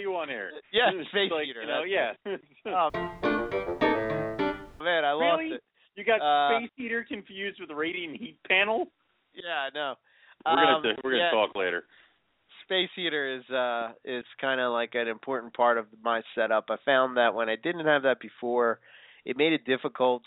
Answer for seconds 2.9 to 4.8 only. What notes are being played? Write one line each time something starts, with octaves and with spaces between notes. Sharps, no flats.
F3 A3
A#2 A3 D4
A#2
G2 G3
F2
G2 A#3 D#4 A4
A2
D#3
G3 D4